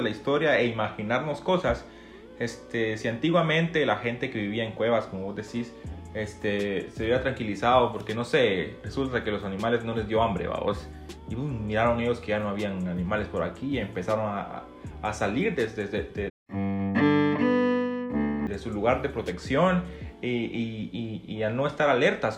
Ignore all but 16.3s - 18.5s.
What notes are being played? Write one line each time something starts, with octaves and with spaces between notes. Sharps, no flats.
G2
D3
B3
D2